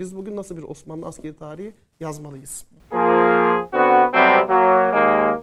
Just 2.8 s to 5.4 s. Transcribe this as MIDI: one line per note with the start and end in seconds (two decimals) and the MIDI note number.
2.93 3.58 53
2.93 3.58 58
2.93 3.58 68
3.74 4.04 50
3.74 4.04 59
3.74 4.04 60
3.74 4.04 66
4.14 4.40 48
4.14 4.40 54
4.14 4.40 55
4.14 4.40 57
4.14 4.40 59
4.14 4.40 60
4.49 4.89 54
4.49 4.89 58
4.93 5.32 39
4.93 5.32 56
4.93 5.32 58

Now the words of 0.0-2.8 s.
Biz bugün nasıl bir Osmanlı askeri tarihi yazmalıyız?